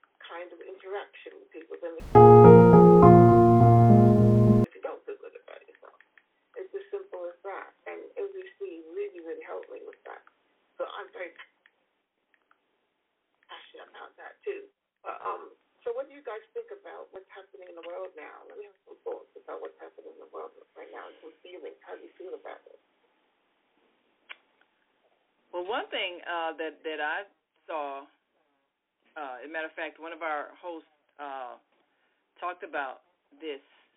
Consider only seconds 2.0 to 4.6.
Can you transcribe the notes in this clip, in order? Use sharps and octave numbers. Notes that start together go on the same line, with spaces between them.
A#2 G#4
F3 A#4
F3 G#4
A#2 F4
A#2
A#2
G#3
A#2
G#3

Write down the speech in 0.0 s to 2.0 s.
kind of interaction with people than